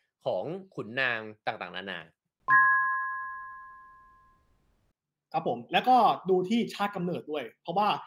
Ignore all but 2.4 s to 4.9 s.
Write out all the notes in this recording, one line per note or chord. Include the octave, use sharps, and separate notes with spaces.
C6 G#6 A#6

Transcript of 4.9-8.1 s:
ครับผมแล้วก็ดูที่ชาติกำเนิดด้วย เพราะว่า